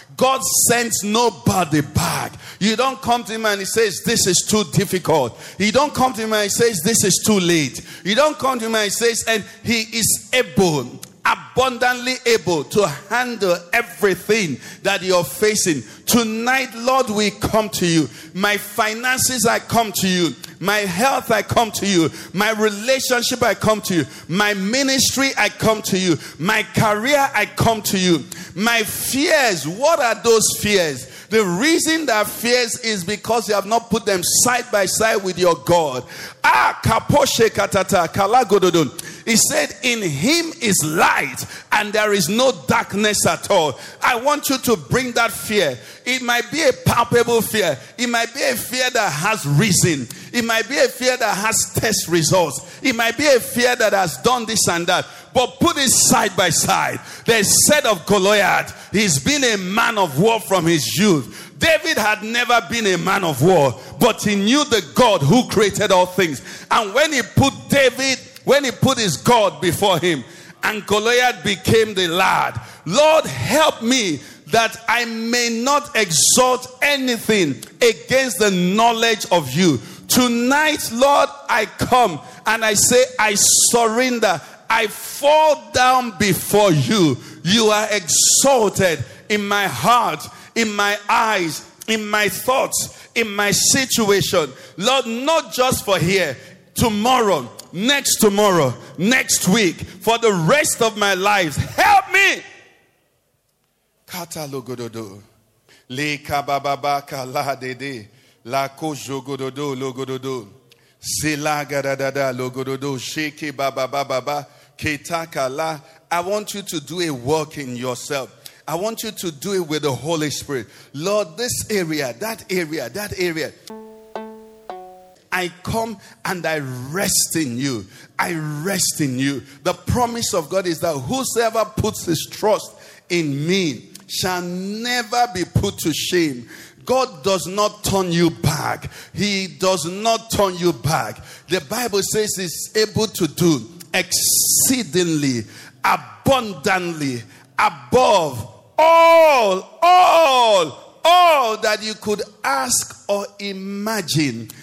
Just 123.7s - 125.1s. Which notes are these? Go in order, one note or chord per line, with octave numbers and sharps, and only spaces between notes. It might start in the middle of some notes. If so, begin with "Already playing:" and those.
Already playing: A3
A3
F#3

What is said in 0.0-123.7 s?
God sends nobody back. You don't come to him and he says, This is too difficult. You don't come to him and he says, This is too late. You don't come to him and he says, And he is able, abundantly able to handle everything that you're facing. Tonight, Lord, we come to you. My finances, I come to you. My health, I come to you. My relationship, I come to you. My ministry, I come to you. My career, I come to you. My fears, what are those fears? The reason that fears is because you have not put them side by side with your God. Ah, kaposhe katata kalagododon. He said, In him is light, and there is no darkness at all. I want you to bring that fear. It might be a palpable fear, it might be a fear that has reason, it might be a fear that has test results, it might be a fear that has done this and that. But put it side by side. There's said of Goliath, he's been a man of war from his youth. David had never been a man of war, but he knew the God who created all things. And when he put David, when he put his God before him, and Goliath became the lad, Lord, help me that I may not exalt anything against the knowledge of you. Tonight, Lord, I come and I say, I surrender. I fall down before you. You are exalted in my heart, in my eyes, in my thoughts, in my situation. Lord, not just for here, tomorrow, next tomorrow, next week, for the rest of my life. Help me. Kata logododo. Le kabababaka la dede. La kojogododo logododo. Sela gadadada logododo. Sheke bababababa. Ketaka la. I want you to do a work in yourself. I want you to do it with the Holy Spirit. Lord, this area, that area, that area.